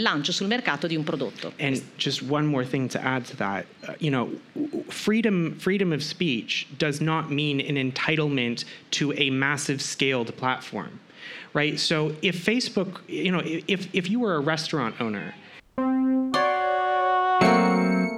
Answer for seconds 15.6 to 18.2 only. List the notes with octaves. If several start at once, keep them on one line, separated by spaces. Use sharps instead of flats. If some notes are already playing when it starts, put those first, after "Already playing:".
C4
F#4 C#5 D5 C6
F#3 A3 A#3 C4 C#7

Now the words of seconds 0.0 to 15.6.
lancio sul mercato di un prodotto. And just one more thing to add to that, uh, you know, freedom freedom of speech does not mean an entitlement to a massive scaled platform. Right? So if Facebook, you know, if if you were a restaurant owner